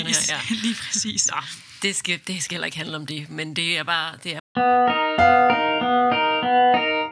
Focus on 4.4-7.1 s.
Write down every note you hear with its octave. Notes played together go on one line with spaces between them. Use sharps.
B3
D#4 A#4
B3 F5
D#4 A#4
B3
D#4 A#4
B3
D#4 A#4